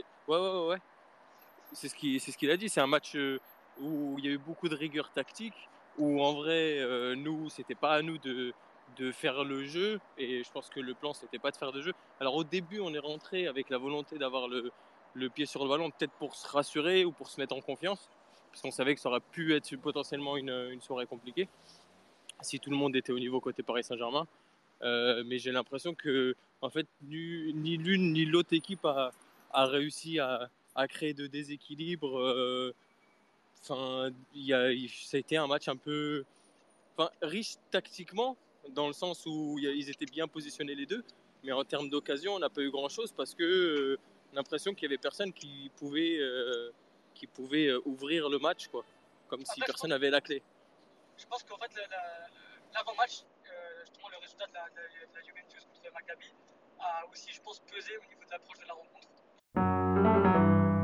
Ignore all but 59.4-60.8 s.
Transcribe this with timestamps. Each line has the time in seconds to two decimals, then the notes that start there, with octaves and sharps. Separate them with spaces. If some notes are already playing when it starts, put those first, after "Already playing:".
59.56 F#2 F#3
59.96 G3
60.05 A3
60.14 G3
60.25 F#3
60.34 G2 E3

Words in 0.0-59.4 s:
ouais ouais. ouais. C'est ce qui c'est ce qu'il a dit. C'est un match euh, où il y a eu beaucoup de rigueur tactique. Où en vrai euh, nous c'était pas à nous de de faire le jeu. Et je pense que le plan, c'était pas de faire de jeu. Alors au début, on est rentré avec la volonté d'avoir le, le pied sur le ballon, peut-être pour se rassurer ou pour se mettre en confiance, parce qu'on savait que ça aurait pu être potentiellement une, une, soirée compliquée si tout le monde était au niveau côté Paris Saint-Germain. Euh, mais j'ai l'impression que en fait ni, ni l'une ni l'autre équipe a, a réussi à, à, créer de déséquilibre. Euh, enfin, ça a été un match un peu, riche tactiquement dans le sens où ils étaient bien positionnés les deux, mais en termes d'occasion, on n'a pas eu grand chose parce que euh, l'impression qu'il y avait personne qui pouvait, qui pouvait euh, ouvrir le match, quoi. Comme si personne n'avait la clé. Je pense qu'en fait, l'avant-match, euh, justement, le résultat de la, Juventus contre Maccabi a aussi, je pense, pesé au niveau de l'approche de la rencontre.